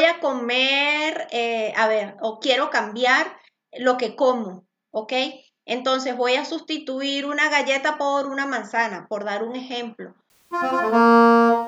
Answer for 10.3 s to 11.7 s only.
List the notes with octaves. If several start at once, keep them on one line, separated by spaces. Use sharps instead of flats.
F4
C4
F4
A3
A#3